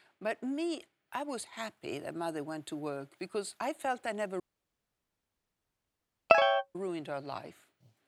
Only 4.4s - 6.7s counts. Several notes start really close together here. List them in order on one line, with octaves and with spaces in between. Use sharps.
E5 G#5 C#5 G5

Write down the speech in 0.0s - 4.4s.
But me, I was happy that mother went to work because I felt I never